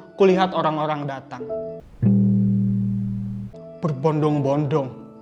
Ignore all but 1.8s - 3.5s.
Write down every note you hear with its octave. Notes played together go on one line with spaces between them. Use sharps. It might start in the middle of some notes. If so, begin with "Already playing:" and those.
A#2 G3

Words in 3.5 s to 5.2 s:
Berbondong-bondong.